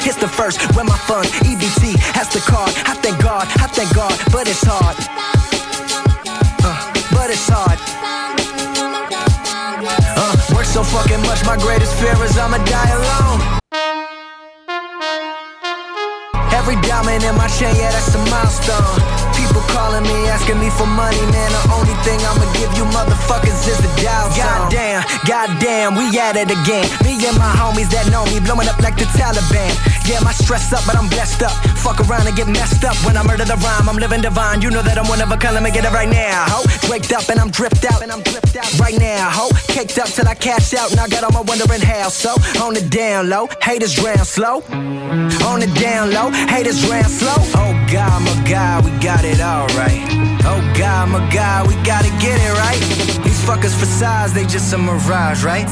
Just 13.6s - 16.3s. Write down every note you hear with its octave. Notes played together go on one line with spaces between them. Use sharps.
D#4
F4
D#4
F4
G#4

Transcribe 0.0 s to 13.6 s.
It's the first. Where my funds. EBT. Has the card. I thank God. I thank God. But it's hard. Uh, but it's hard. Uh, work so fucking much, my greatest fear is I'ma die alone.